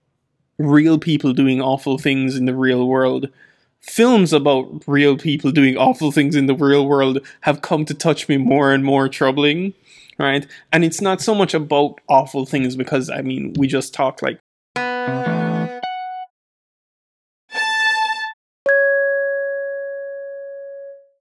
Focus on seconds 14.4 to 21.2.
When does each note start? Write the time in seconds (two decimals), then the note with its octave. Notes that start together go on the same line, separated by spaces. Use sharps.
14.76 B3
15.08 C3
15.26 D3 E3 A3
15.83 F#5
17.54 A5
18.66 C#5 G#6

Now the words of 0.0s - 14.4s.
real people doing awful things in the real world. Films about real people doing awful things in the real world have come to touch me more and more troubling, right? And it's not so much about awful things because, I mean, we just talked like